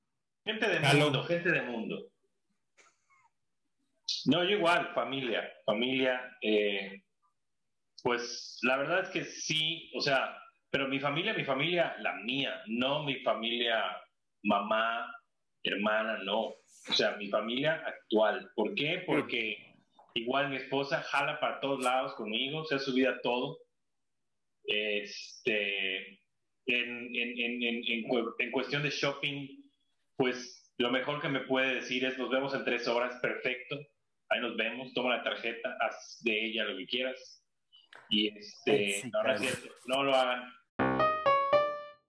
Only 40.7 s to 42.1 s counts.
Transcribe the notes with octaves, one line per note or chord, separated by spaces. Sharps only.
C2
D#5
C#5
D5